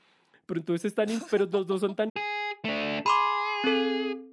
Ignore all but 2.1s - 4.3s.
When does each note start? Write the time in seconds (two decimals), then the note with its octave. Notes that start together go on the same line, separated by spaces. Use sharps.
2.16 G#4
2.65 A3 D4
3.06 G#4 B5 C6 D6
3.64 C4 A4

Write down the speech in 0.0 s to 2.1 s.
Pero entonces están, pero los dos son tan